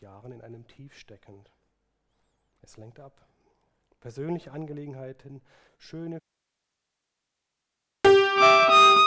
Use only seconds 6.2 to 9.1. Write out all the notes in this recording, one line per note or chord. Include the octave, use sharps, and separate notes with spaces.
G4
E5 D6
D#6